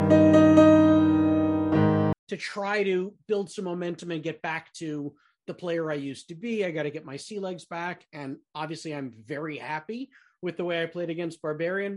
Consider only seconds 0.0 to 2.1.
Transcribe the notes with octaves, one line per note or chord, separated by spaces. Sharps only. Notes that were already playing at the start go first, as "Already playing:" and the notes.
Already playing: G2 D#3
D#4 D#5
D#4 D#5
D#4 D#5
G#2 D#3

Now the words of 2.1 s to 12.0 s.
to try to build some momentum and get back to the player I used to be. I got to get my sea legs back. And obviously, I'm very happy with the way I played against Barbarian.